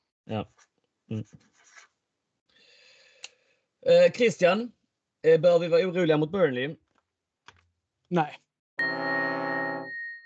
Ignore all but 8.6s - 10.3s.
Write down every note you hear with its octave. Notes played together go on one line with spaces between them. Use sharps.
C3 E3 C#4 A#6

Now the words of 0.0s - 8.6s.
Ja. Mm. Eh, Christian, eh, bör vi vara oroliga mot Burnley? Nej,